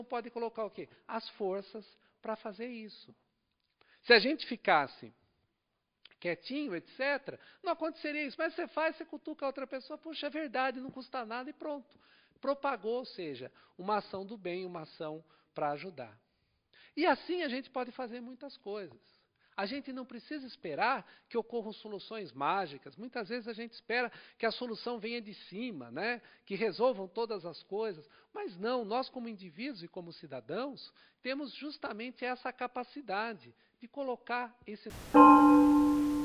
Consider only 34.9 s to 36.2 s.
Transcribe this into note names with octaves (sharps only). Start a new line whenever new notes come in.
D4 B4 A5 C6